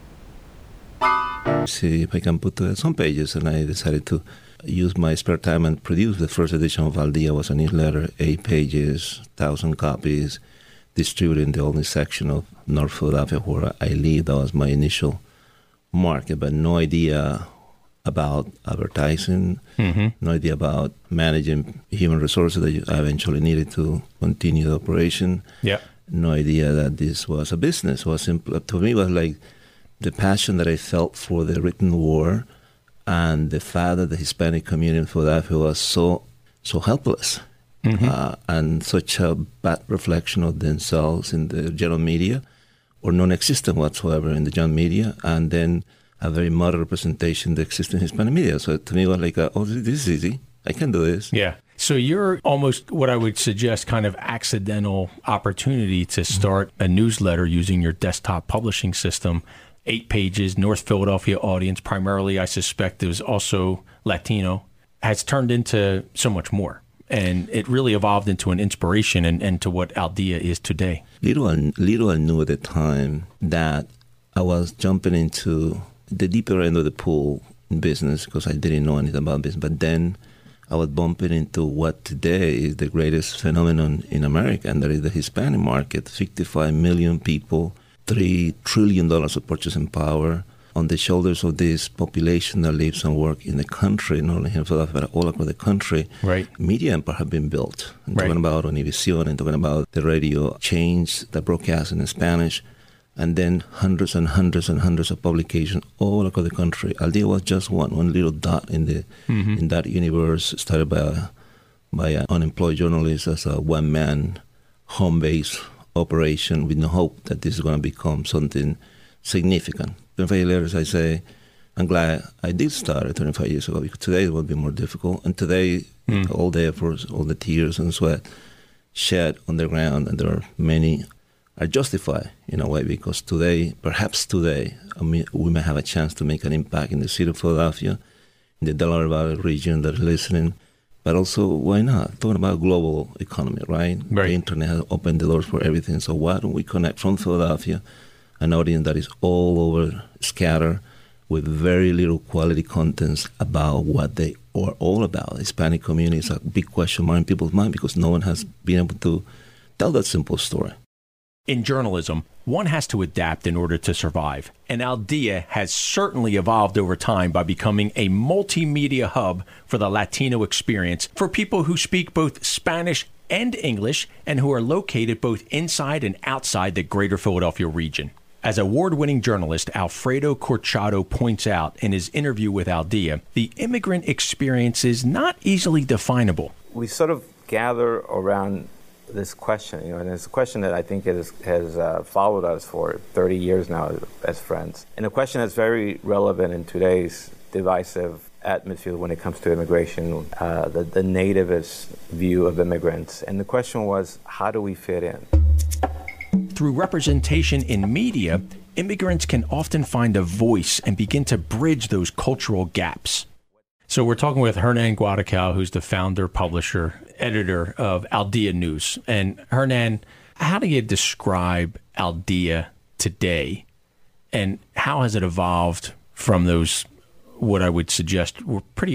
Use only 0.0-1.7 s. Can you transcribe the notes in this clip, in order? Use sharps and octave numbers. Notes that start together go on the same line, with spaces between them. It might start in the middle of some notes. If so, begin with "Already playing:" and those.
A5 B5 D6 D#6 F#6 C7
A#2 D3 E5